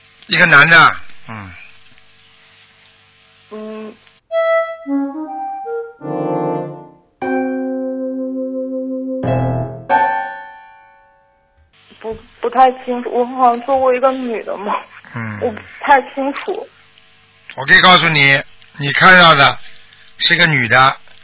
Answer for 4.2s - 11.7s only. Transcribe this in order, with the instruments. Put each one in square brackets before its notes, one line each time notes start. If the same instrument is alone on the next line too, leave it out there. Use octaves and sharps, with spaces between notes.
[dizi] E5
[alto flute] C#4
D#4
G5
A#4
[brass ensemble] D3 D#3 F3 C4 D4
[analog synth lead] C4 [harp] F#4 G5
[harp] E1 E5
[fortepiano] C#5 F#5 G5 A5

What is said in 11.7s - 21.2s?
不不太清楚，我好像做过一个女的梦，嗯我嗯不，太清楚。我可以告诉你，你看到的是个女的，